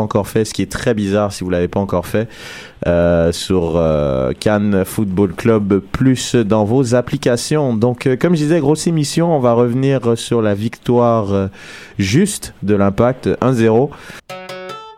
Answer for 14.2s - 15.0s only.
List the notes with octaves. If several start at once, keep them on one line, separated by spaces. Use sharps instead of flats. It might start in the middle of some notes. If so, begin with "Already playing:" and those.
F#3
F#3
A4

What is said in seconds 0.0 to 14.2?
encore fait, ce qui est très bizarre si vous l'avez pas encore fait, euh, sur euh, Cannes Football Club Plus dans vos applications. Donc, euh, comme je disais, grosse émission, on va revenir sur la victoire juste de l'Impact 1-0